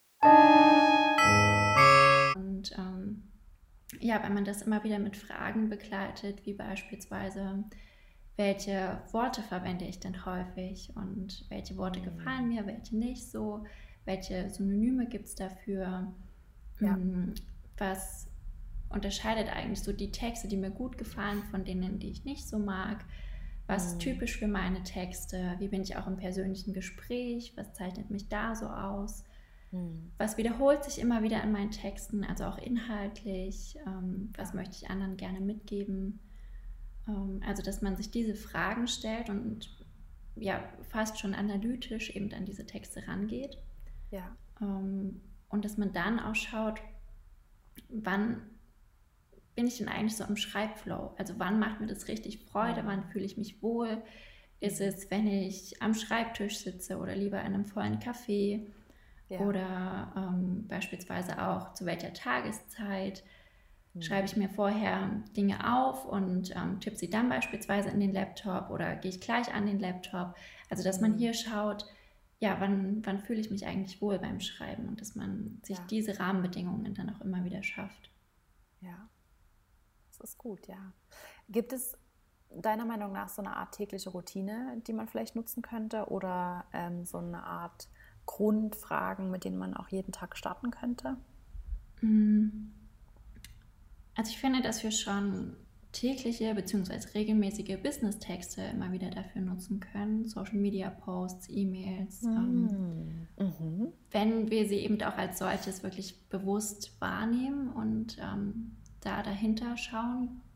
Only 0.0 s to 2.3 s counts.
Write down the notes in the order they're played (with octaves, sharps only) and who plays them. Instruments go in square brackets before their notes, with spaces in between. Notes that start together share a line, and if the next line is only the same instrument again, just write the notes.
[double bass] D4 D#4 [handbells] D#5 A5 [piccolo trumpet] G#5
[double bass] E2 G#2 [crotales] E6 B6 D#7
[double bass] C#3 [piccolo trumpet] C#5 [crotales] D6 C7 C#7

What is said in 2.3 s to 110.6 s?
Und ähm, ja, wenn man das immer wieder mit Fragen begleitet, wie beispielsweise, welche Worte verwende ich denn häufig und welche Worte mhm. gefallen mir, welche nicht so, welche Synonyme gibt es dafür, ja. Mm, was unterscheidet eigentlich so die Texte, die mir gut gefallen, von denen, die ich nicht so mag. Was ist mhm. typisch für meine Texte? Wie bin ich auch im persönlichen Gespräch? Was zeichnet mich da so aus? Mhm. Was wiederholt sich immer wieder in meinen Texten, also auch inhaltlich? Ähm, was möchte ich anderen gerne mitgeben? Ähm, also, dass man sich diese Fragen stellt und ja, fast schon analytisch eben an diese Texte rangeht. Ja. Ähm, und dass man dann auch schaut, wann bin ich denn eigentlich so im Schreibflow? Also wann macht mir das richtig Freude? Wann fühle ich mich wohl? Ist es, wenn ich am Schreibtisch sitze oder lieber in einem vollen Café? Ja. Oder ähm, beispielsweise auch zu welcher Tageszeit? Schreibe ich mir vorher Dinge auf und ähm, tippe sie dann beispielsweise in den Laptop oder gehe ich gleich an den Laptop? Also, dass man mhm. hier schaut, ja, wann, wann fühle ich mich eigentlich wohl beim Schreiben und dass man sich ja. diese Rahmenbedingungen dann auch immer wieder schafft. Ja. Das ist gut, ja. Gibt es deiner Meinung nach so eine Art tägliche Routine, die man vielleicht nutzen könnte oder ähm, so eine Art Grundfragen, mit denen man auch jeden Tag starten könnte? Mm. Also ich finde, dass wir schon tägliche bzw. regelmäßige Business-Texte immer wieder dafür nutzen können. Social Media Posts, E-Mails. Mm. Ähm, mhm. Wenn wir sie eben auch als solches wirklich bewusst wahrnehmen und ähm, da dahinter schauen.